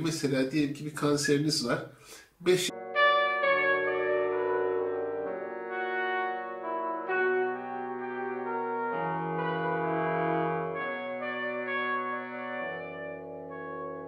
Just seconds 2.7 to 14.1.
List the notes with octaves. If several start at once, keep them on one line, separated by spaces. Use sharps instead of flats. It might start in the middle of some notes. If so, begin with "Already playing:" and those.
Already playing: A#2 F#3
D5
F#2 D3 F#3 C#5
D5
B4
G4
A#2 F#3
F#4
E4
B2 F#3 F#4
G4
G4
A#4
F#2 C#3 E3
B4
E4
B2 F#3 C#5
D5
C#5
D5
F#2 E3
C#5